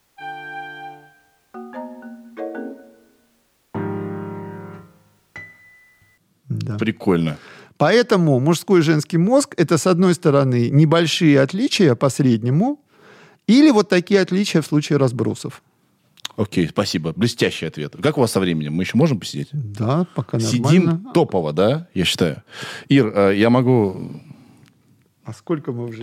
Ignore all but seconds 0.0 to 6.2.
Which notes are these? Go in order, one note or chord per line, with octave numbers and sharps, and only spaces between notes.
D3 F4 G5
A#3 F#4 F#5
B3 C5 D#5 A#5
A#3
E4 A4 A#4 C#5 D#5 F#5
A#3 C4 C#4 G#4 A#4
G#2 D#3 F3 G3
B6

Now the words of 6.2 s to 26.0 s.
Да. Прикольно. Поэтому мужской и женский мозг это, с одной стороны, небольшие отличия по среднему, или вот такие отличия в случае разбросов. Окей, спасибо. Блестящий ответ. Как у вас со временем? Мы еще можем посидеть? Да, пока нормально. Сидим топово, да, я считаю. Ир, э, я могу... А сколько мы уже?